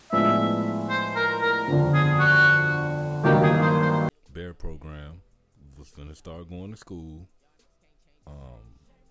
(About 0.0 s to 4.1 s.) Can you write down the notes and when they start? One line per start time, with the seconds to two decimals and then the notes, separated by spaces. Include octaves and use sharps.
0.12 A2 F3 G#3 B3 D4 E5
0.90 C5
1.16 A#4
1.42 A#4
1.68 G1 F2 D3
1.94 G#4
2.19 F#4
3.24 G2 D#3 F#3 A#3 G4
3.43 G#4
3.62 C5
3.82 C5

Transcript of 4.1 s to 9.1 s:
Bear program. Was finna start going to school. Um,